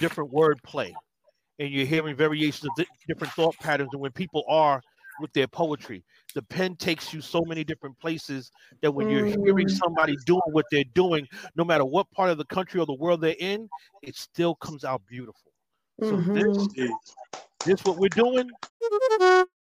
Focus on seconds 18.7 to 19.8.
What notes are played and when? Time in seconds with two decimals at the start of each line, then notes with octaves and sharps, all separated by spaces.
18.81 A#4
18.90 G#4
19.00 C5
19.09 A4
19.19 F#4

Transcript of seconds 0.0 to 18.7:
different wordplay and you're hearing variations of di- different thought patterns and when people are with their poetry the pen takes you so many different places that when you're hearing Mm. somebody doing what they're doing no matter what part of the country or the world they're in it still comes out beautiful so Mhm. this this what we're doing